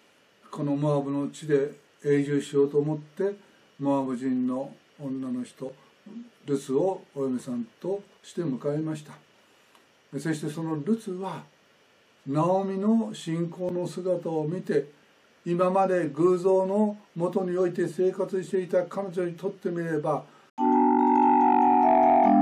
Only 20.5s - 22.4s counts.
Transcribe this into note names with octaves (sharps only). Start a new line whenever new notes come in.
B3 D4 F#4 G5 A5
G#5 A#5
A#5
A5
G#5
G5 A5
F#5 G#5
F#5 G#5
E5 F#5
F5 G5
G#3 B3 D4 F5 G5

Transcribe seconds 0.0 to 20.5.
このモアブの地で永住しようと思ってモアブ人の女の人ルツをお嫁さんとして迎えましたそしてそのルツはナオミの信仰の姿を見て今まで偶像のもとにおいて生活していた彼女にとってみれば